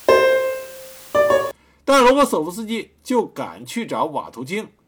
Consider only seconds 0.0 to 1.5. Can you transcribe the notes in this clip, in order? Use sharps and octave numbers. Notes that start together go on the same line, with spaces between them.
C5
D5
C#5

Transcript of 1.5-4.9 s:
但罗格索夫斯基就敢去找瓦图京，